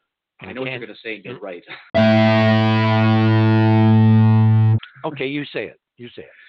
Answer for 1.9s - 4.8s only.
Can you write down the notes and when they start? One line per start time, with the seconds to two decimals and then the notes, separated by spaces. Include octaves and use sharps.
1.95 A2 E5